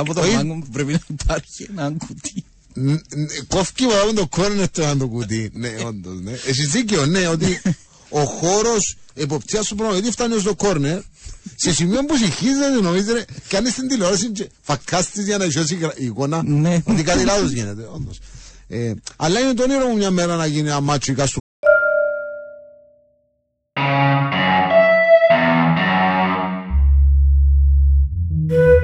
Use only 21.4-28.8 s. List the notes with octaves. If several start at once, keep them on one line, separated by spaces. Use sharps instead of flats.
D5 D#5 F6
C#3
F#2
E5
E2
F#2
C#2
F2
D#3
D#3 B4
D#2